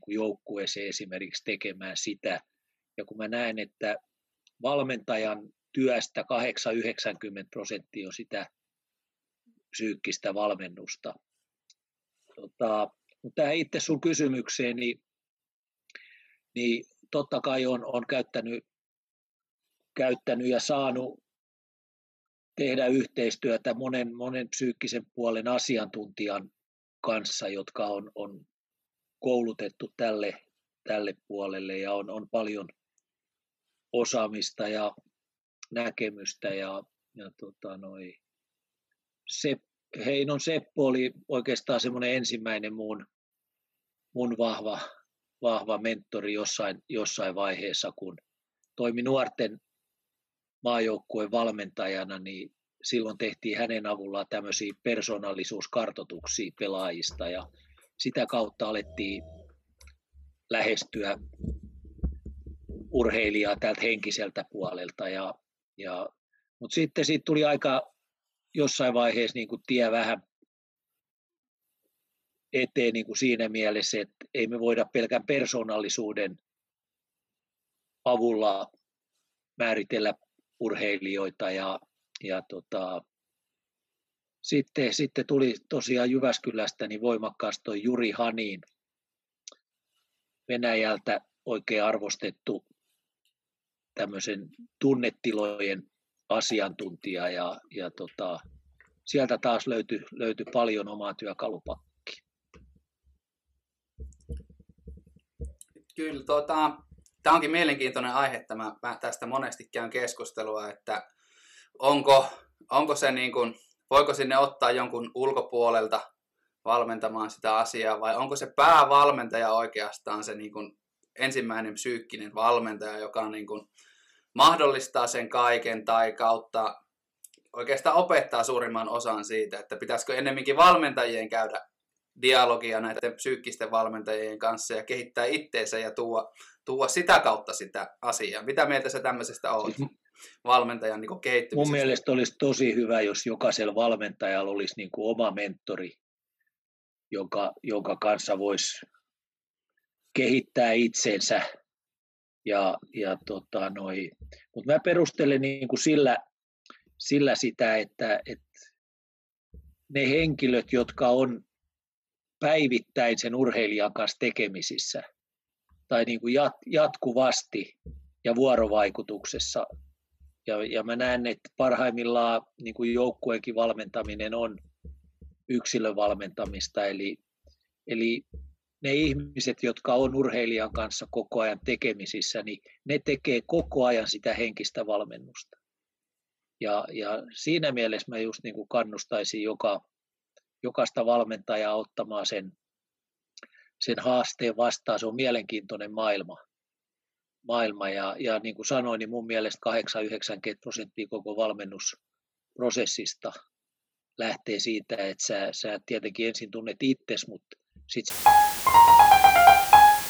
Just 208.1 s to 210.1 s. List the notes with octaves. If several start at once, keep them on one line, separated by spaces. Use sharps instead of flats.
G#5
C6
A#5
A#5
G#5
G5
G5
F5
G5
G#5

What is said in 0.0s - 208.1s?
kuin joukkueeseen esimerkiksi tekemään sitä. Ja kun mä näen, että valmentajan työstä 8-90 prosenttia on sitä psyykkistä valmennusta. Tota, mutta tähän itse sun kysymykseen, niin, niin totta kai on, on käyttänyt, käyttänyt ja saanut tehdä yhteistyötä monen, monen psyykkisen puolen asiantuntijan kanssa, jotka on, on koulutettu tälle, tälle puolelle ja on, on paljon osaamista ja näkemystä ja, ja tota noi, se, Heinon Seppo oli oikeastaan semmoinen ensimmäinen mun, mun vahva, vahva mentori jossain, jossain vaiheessa, kun toimi nuorten maajoukkueen valmentajana, niin silloin tehtiin hänen avullaan tämmöisiä persoonallisuuskartoituksia pelaajista ja sitä kautta alettiin lähestyä urheilijaa täältä henkiseltä puolelta. Ja, ja, mutta sitten siitä tuli aika jossain vaiheessa niin kuin tie vähän eteen niin kuin siinä mielessä, että ei me voida pelkän persoonallisuuden avulla määritellä urheilijoita ja, ja tota, sitten, sitten tuli tosiaan Jyväskylästä niin voimakkaasti toi Juri Hanin Venäjältä oikein arvostettu tämmöisen tunnetilojen asiantuntija ja, ja tota, sieltä taas löytyi, löytyi paljon omaa työkalupakkia. Kyllä, tota, tämä onkin mielenkiintoinen aihe, että mä, tästä monesti käyn keskustelua, että onko, onko se niin kuin, voiko sinne ottaa jonkun ulkopuolelta valmentamaan sitä asiaa vai onko se päävalmentaja oikeastaan se niin kuin ensimmäinen psyykkinen valmentaja, joka niin kuin mahdollistaa sen kaiken tai kautta oikeastaan opettaa suurimman osan siitä, että pitäisikö ennemminkin valmentajien käydä dialogia näiden psyykkisten valmentajien kanssa ja kehittää itteensä ja tuoda, tuoda sitä kautta sitä asiaa. Mitä mieltä sä tämmöisestä olet? Siis valmentajan niin kehittymisestä? Mun mielestä olisi tosi hyvä, jos jokaisella valmentajalla olisi niin kuin oma mentori, jonka, jonka kanssa voisi kehittää itsensä. Ja, ja tota. Mutta mä perustelen niin kuin sillä, sillä sitä, että, että ne henkilöt, jotka on päivittäin sen urheilijan kanssa tekemisissä tai niin kuin jat, jatkuvasti ja vuorovaikutuksessa. Ja, ja mä näen, että parhaimmillaan niin kuin joukkueenkin valmentaminen on yksilövalmentamista, eli, eli ne ihmiset, jotka on urheilijan kanssa koko ajan tekemisissä, niin ne tekee koko ajan sitä henkistä valmennusta. Ja, ja siinä mielessä mä just niin kuin kannustaisin joka, jokaista valmentajaa ottamaan sen, sen haasteen vastaan. Se on mielenkiintoinen maailma. maailma ja, ja niin kuin sanoin, niin mun mielestä 8-90 prosenttia koko valmennusprosessista lähtee siitä, että sä, sä tietenkin ensin tunnet itsesi, mutta sitten